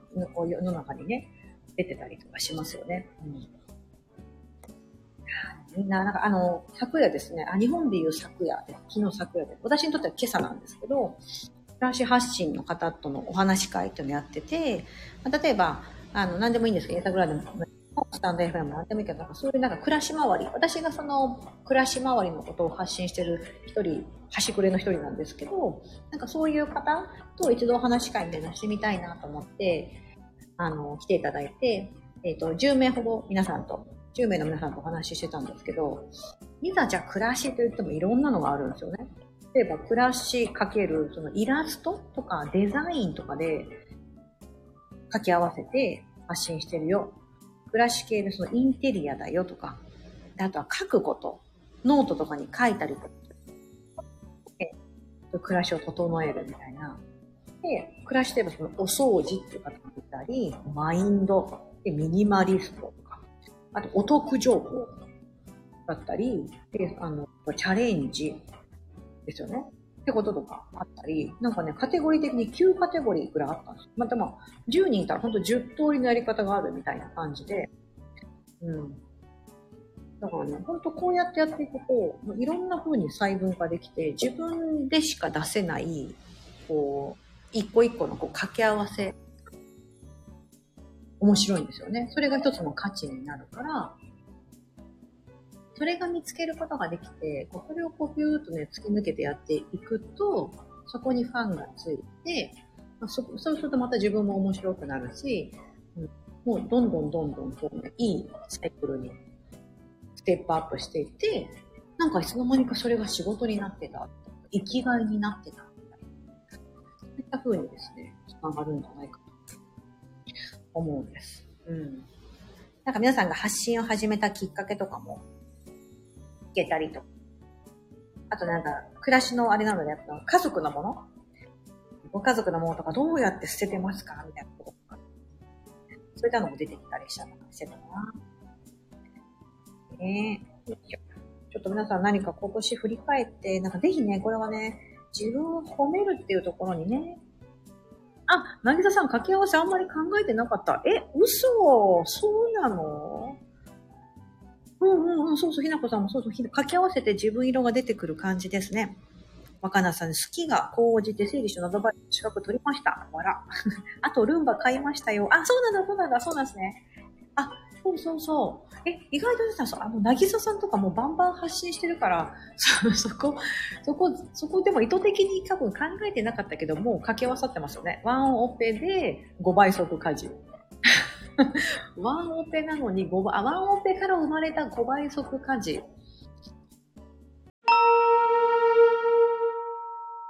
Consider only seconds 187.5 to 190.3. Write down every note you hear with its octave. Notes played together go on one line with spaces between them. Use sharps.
A#4 A#5 E6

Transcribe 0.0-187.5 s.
こう世の中にね、出てたりとかしますよね。うん、な、なんかあの、昨夜ですね、あ、日本でいう昨夜、昨日昨夜で、私にとっては今朝なんですけど、暮らし発信の方とのお話会っていうのをやってて、まあ、例えば、あの、何でもいいんですけど、インタグラでも、スタンド FM も何でもいいけど、そういうなんか暮らし回り、私がその暮らし回りのことを発信してる一人、端くれの一人なんですけど、なんかそういう方と一度お話し会みたいなしてみたいなと思って、あの、来ていただいて、えっ、ー、と、10名ほど皆さんと、10名の皆さんとお話ししてたんですけど、いざじゃあ暮らしといってもいろんなのがあるんですよね。例えば暮らしかける、そのイラストとかデザインとかで掛け合わせて発信してるよ。暮らし系のそのインテリアだよとか、あとは書くこと、ノートとかに書いたりとか、暮らしを整えるみたいな。で、暮らしといえばそのお掃除っていう方もいたり、マインド、でミニマリストとか、あとお得情報だったり、で、あの、チャレンジですよね。ってこととかあったり、なんかね、カテゴリー的に9カテゴリーくらいあったんですよ。またまあ、10人いたらほんと10通りのやり方があるみたいな感じで、うん。だからね、ほんとこうやってやっていくと、いろんな風に細分化できて、自分でしか出せない、こう、一個一個のこう掛け合わせ、面白いんですよね。それが一つの価値になるから、それが見つけることができて、これをこうピューっとね、突き抜けてやっていくと、そこにファンがついて、まあ、そそうするとまた自分も面白くなるし、うん、もうどんどんどんどんこうね、いいサイクルにステップアップしていって、なんかいつの間にかそれが仕事になってた、生きがいになってた、そういった風にですね、繋がるんじゃないかと思うんです。うん。なんか皆さんが発信を始めたきっかけとかもけたりとか。あとなんか、暮らしのあれなので、やっぱ家族のもの？ご家族のものとかどうやって捨ててますか？みたいなこととか。そういったのも出てきたりしたしてたな。ねえ。ちょっと皆さん何か今年振り返って、なんかぜひね、これはね、自分を褒めるっていうところにね、あ、なぎささん掛け合わせあんまり考えてなかった。え、嘘？そうなの？うんうんうん、そうそう、ひなこさんもそうそう、掛け合わせて自分色が出てくる感じですね。若菜さん、好きが高じて整理収納アドバイス資格取りました。わら。あと、ルンバ買いましたよ。あ、そうなんだ、そうなんだ、そうなんですね。あ、そうそうそう。え、意外とですね、あの、なぎささんとかもバンバン発信してるから、そ、 そこ、そこ、そこでも意図的に多分考えてなかったけど、もう掛け合わさってますよね。ワンオペで5倍速家事。ワンオペなのに5倍、あ、ワンオペから生まれた5倍速家事。